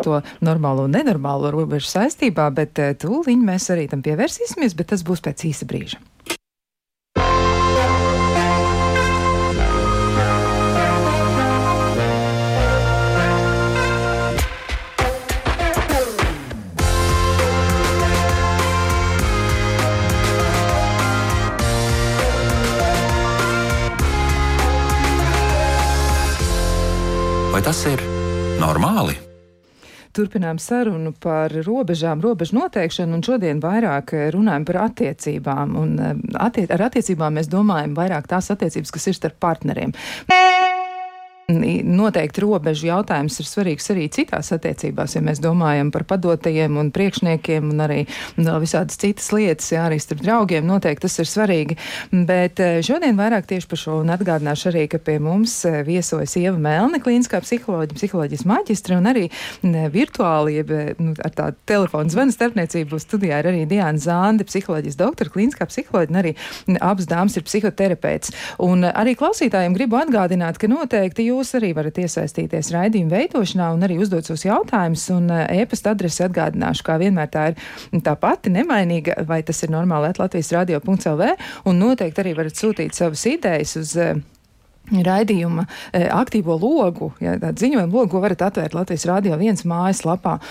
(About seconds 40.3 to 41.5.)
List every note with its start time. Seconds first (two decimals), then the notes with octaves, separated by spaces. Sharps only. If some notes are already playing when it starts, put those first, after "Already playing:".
Already playing: F#4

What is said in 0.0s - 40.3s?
to normālo un nenormālo robežu saistībā, bet eh, tūliņ mēs arī tam pievērsīsimies, bet tas būs pēc īsa brīža. Vai tas ir normāli? Turpinām sarunu par robežām, robežu noteikšanu, un šodien vairāk eh, runājam par attiecībām. Un, eh, attie ar attiecībām mēs domājam vairāk tās attiecības, kas ir starp partneriem.